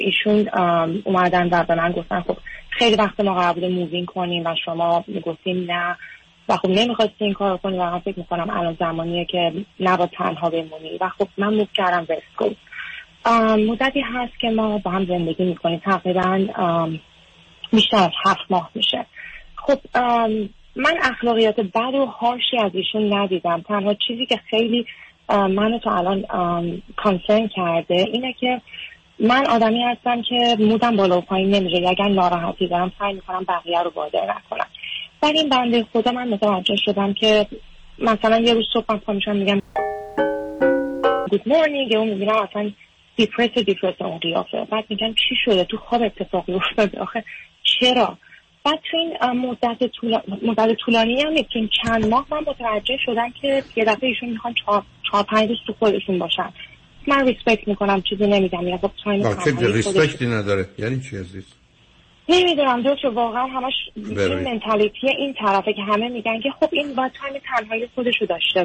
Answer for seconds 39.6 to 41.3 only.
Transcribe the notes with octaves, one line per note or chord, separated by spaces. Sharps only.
G#4 D#5 G5
D#4 G#4 C#5
C#4 F4 C5
G4 A#4 C#5 G5 C6